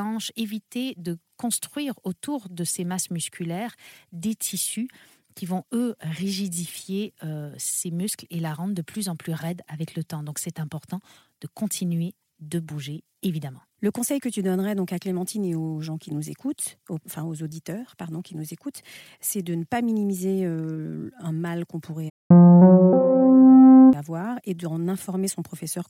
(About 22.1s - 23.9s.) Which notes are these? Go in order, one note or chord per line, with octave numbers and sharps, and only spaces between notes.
F3
F#3
C4